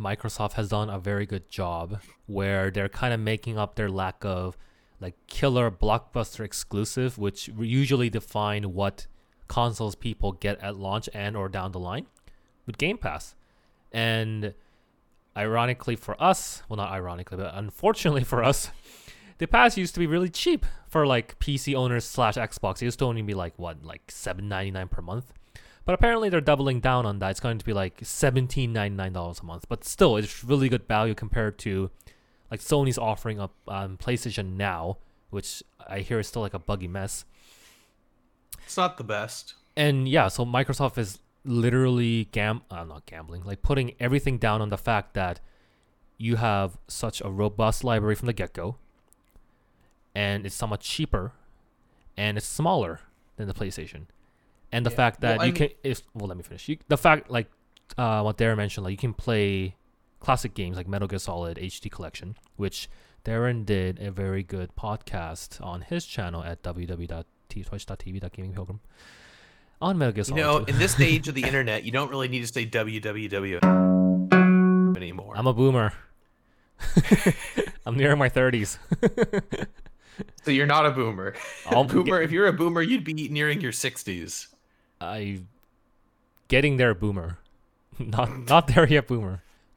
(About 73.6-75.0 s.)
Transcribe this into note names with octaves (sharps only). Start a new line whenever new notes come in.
F#2
F#3